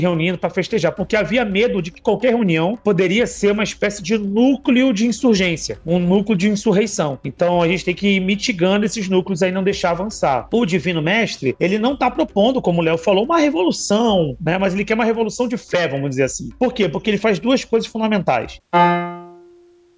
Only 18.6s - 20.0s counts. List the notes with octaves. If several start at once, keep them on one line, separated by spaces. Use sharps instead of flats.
F3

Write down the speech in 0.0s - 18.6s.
reunindo para festejar, porque havia medo de que qualquer reunião poderia ser uma espécie de núcleo de insurgência, um núcleo de insurreição. Então, a gente tem que ir mitigando esses núcleos aí, não deixar avançar. O Divino Mestre, ele não está propondo como o Léo falou, uma revolução, né? Mas ele quer uma revolução de fé, vamos dizer assim. Por quê? Porque ele faz duas coisas fundamentais.